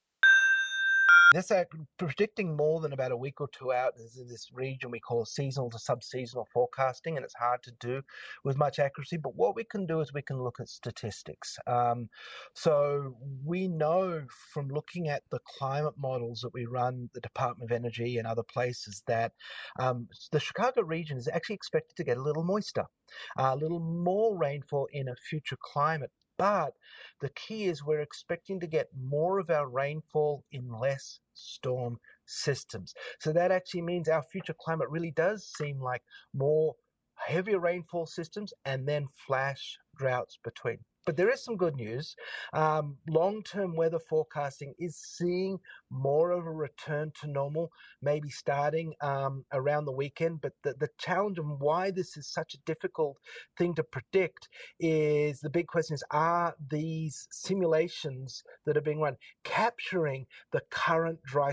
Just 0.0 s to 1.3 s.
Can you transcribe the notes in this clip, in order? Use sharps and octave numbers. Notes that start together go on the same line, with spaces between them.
G6
F6